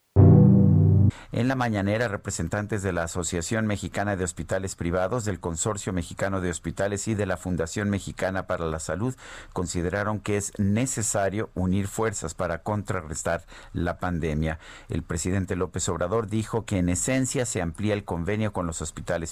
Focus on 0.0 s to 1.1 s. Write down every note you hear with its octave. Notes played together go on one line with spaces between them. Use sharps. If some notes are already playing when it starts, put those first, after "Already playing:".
G2 B2 D#3